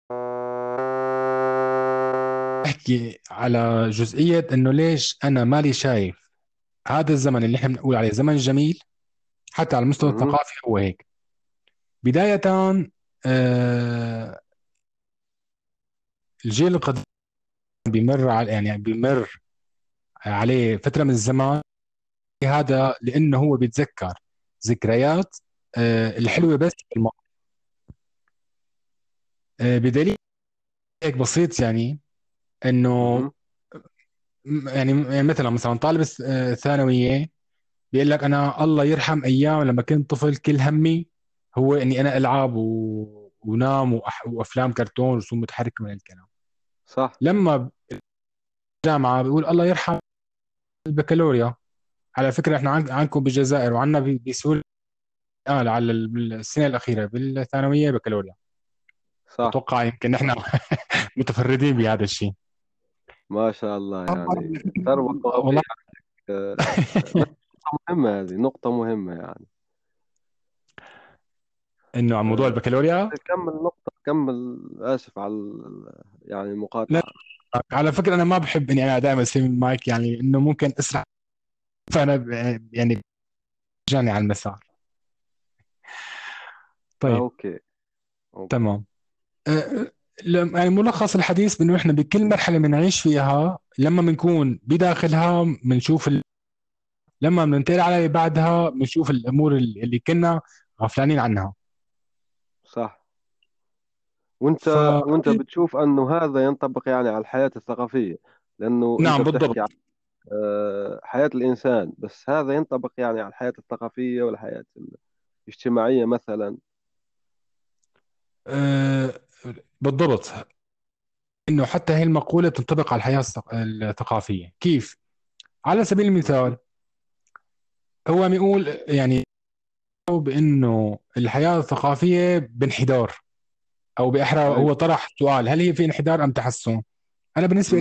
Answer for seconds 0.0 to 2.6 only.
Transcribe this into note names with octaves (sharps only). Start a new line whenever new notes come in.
B2
C3
C3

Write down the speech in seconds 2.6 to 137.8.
احكي على جزئية إنه ليش أنا مالي شايف هذا الزمن اللي إحنا بنقول عليه زمن جميل حتى على المستوى. الثقافي هو هيك. بداية آه، الجيل القديم بيمر على يعني بيمر عليه فترة من الزمان. هذا لأنه هو بيتذكر ذكريات آه، الحلوة بس في الماضي. آه، بدليل هيك بسيط يعني إنه يعني يعني مثلا مثلا طالب الثانوية بيقول لك أنا الله يرحم أيام لما كنت طفل كل همي هو إني أنا ألعب و... ونام وأح... وأفلام كرتون ورسوم متحركه من الكلام. صح. لما بالجامعة بيقول الله يرحم البكالوريا. على فكرة إحنا عن... عندكم بالجزائر وعندنا ب- بسوريا آه على ال- السنة الأخيرة بالثانوية بكالوريا. صح. أتوقع يمكن نحن متفردين بهذا الشيء. ما شاء الله يعني. والله. نقطة مهمة هذه نقطة مهمة يعني. إنه عن موضوع آه، البكالوريا؟ كمل نقطة كمل آسف على يعني لا المقاطعة على فكرة أنا ما بحب إني أنا دائما أسوي المايك يعني إنه ممكن أسرع. فأنا يعني جاني على المسار. آه، طيب. أوكي. أوكي. تمام. أه، لم- يعني ملخص الحديث بأنه إحنا بكل مرحلة بنعيش فيها لما بنكون بداخلها بنشوف ال... لما بننتقل على اللي بعدها بنشوف الأمور اللي كنا غفلانين عنها. وانت ف وانت بتشوف انه هذا ينطبق يعني على الحياة الثقافية لأنه أنت نعم بتحكي عن بالضبط آه، حياة الإنسان بس هذا ينطبق يعني على الحياة الثقافية والحياة الاجتماعية مثلا. أه، بالضبط. إنه حتى هي المقولة بتنطبق على الحياة الثق- الثقافية. كيف؟ على سبيل المثال هو عم يقول يعني بأنه الحياة الثقافية بانحدار. أو بأحرى هو أيوه طرح سؤال هل هي في انحدار أم تحسن؟ أنا بالنسبة